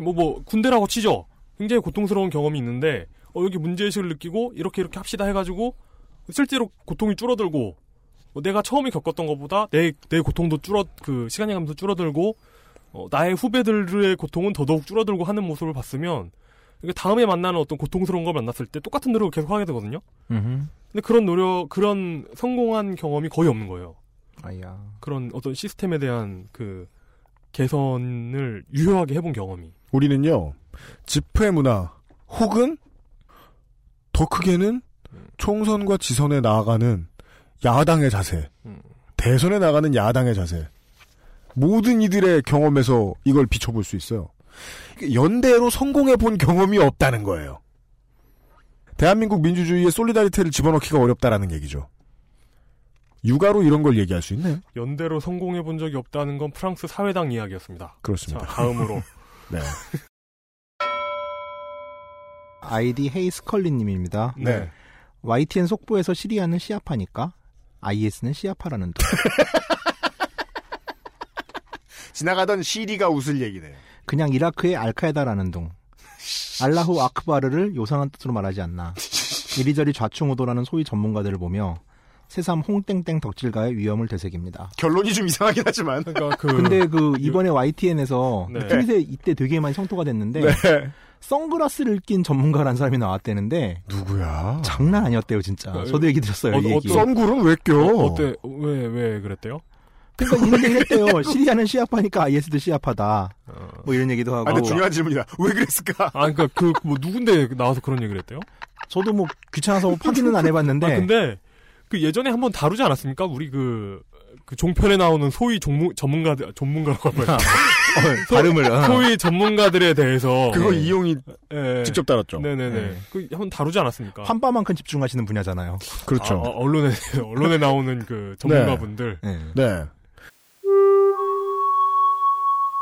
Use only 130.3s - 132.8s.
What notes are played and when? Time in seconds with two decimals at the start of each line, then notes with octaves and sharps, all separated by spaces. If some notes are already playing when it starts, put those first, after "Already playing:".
130.64 G4
131.15 C#6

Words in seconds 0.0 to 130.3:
뭐, 뭐, 군대라고 치죠? 굉장히 고통스러운 경험이 있는데, 어, 여기 문제의식을 느끼고, 이렇게 이렇게 합시다 해가지고, 실제로 고통이 줄어들고, 어, 내가 처음에 겪었던 것보다 내, 내 고통도 줄어, 그, 시간이 가면서 줄어들고, 어, 나의 후배들의 고통은 더더욱 줄어들고 하는 모습을 봤으면, 이게 다음에 만나는 어떤 고통스러운 걸 만났을 때 똑같은 노력을 계속 하게 되거든요? 음흠. 근데 그런 노력, 그런 성공한 경험이 거의 없는 거예요. 아야. 그런 어떤 시스템에 대한 그 개선을 유효하게 해본 경험이. 우리는요, 집회 문화, 혹은 더 크게는 총선과 지선에 나아가는 야당의 자세, 대선에 나가는 야당의 자세, 모든 이들의 경험에서 이걸 비춰볼 수 있어요. 연대로 성공해 본 경험이 없다는 거예요. 대한민국 민주주의의 솔리다리티를 집어넣기가 어렵다라는 얘기죠. 육아로 이런 걸 얘기할 수 있나요? 연대로 성공해 본 적이 없다는 건 프랑스 사회당 이야기였습니다. 그렇습니다. 자, 다음으로. 네. 아이디 헤이스컬리님입니다. 네. YTN 속보에서 시리아는 시아파니까 IS는 시아파라는 둥. 지나가던 시리가 웃을 얘기네요. 그냥 이라크의 알카에다라는 둥. 알라후 아크바르를 요상한 뜻으로 말하지 않나. 이리저리 좌충우돌하는 소위 전문가들을 보며 새삼 홍땡땡 덕질가의 위험을 되새깁니다. 결론이 좀 이상하긴 하지만. 그러니까 그 근데 그 이번에 YTN에서 네. 트윗에 이때 되게 많이 성토가 됐는데 네. 선글라스를 낀 전문가라는 사람이 나왔대는데 누구야? 장난 아니었대요 진짜. 그, 저도 얘기 들었어요. 어, 이 얘기. 썬굴은 왜 껴? 어, 어때? 왜, 왜 그랬대요? 그러니까 이런 얘기를 했대요. 시리아는 시아파니까 IS도 시아파다. 뭐 이런 얘기도 하고. 아, 근데 중요한 질문이다. 왜 그랬을까? 아, 그니까 그, 뭐, 누군데 나와서 그런 얘기를 했대요? 저도 뭐 귀찮아서 확인은 안 해봤는데. 아, 근데, 그 예전에 한번 다루지 않았습니까? 우리 그, 그 종편에 나오는 소위 전문, 전문가들, 전문가라고 하면. 어, 발음을. 어. 소위 전문가들에 대해서. 그거 이용이 예. 직접 다뤘죠. 네네네. 네. 그 한번 다루지 않았습니까? 한바만큼 집중하시는 분야잖아요. 그렇죠. 아, 어, 언론에, 언론에 나오는 그 전문가분들. 네. 네.